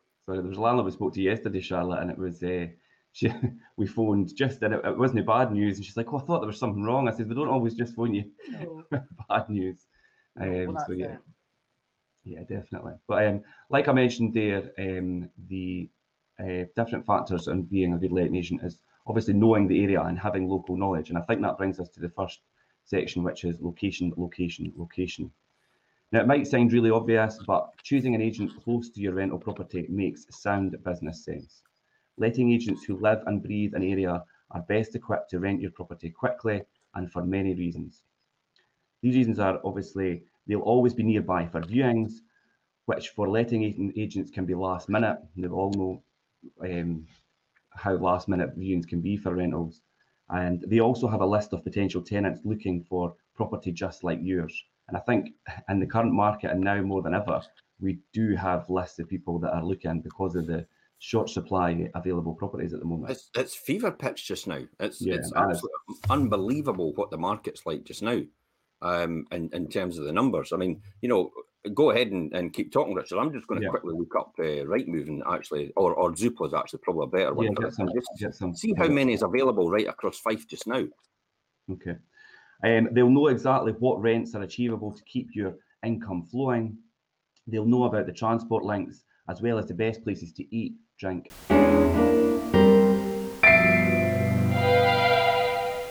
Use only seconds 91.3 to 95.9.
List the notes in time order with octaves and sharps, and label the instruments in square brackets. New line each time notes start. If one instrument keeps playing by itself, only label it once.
[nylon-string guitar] E2 E3 G#3 C#4 D4 G#4
A#3 D4 E4
G3 C4 A#4 C5
[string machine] G2 B2 F3 [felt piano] E5 A6 [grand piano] C7 D7
[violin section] B4 F5 G5 [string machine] D#5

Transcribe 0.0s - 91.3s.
Sorry, there was a landlord we spoke to yesterday, Charlotte, and it was. Uh, she, we phoned just and it, it, wasn't bad news, and she's like, "Oh, I thought there was something wrong." I said, "We don't always just phone you no. bad news." Um, well, so yeah, it. yeah, definitely. But um, like I mentioned there, um, the uh, different factors in being a good letting agent is obviously knowing the area and having local knowledge. And I think that brings us to the first section, which is location, location, location. Now, it might sound really obvious, but choosing an agent close to your rental property makes sound business sense. Letting agents who live and breathe an area are best equipped to rent your property quickly and for many reasons. These reasons are obviously they'll always be nearby for viewings, which for letting agents can be last minute. They all know um, how last minute viewings can be for rentals. And they also have a list of potential tenants looking for property just like yours. And I think in the current market and now more than ever, we do have lists of people that are looking because of the short supply available properties at the moment. It's, it's fever pitch just now. It's yeah, it's absolutely unbelievable what the market's like just now. Um, in, in terms of the numbers, I mean, you know, go ahead and, and keep talking, Richard. I'm just going to yeah. quickly look up uh, Rightmove and actually, or, or Zoopla is actually probably a better one. Yeah, some, just some, see how many is available right across Fife just now. Okay. Um, they'll know exactly what rents are achievable to keep your income flowing. They'll know about the transport links as well as the best places to eat, drink,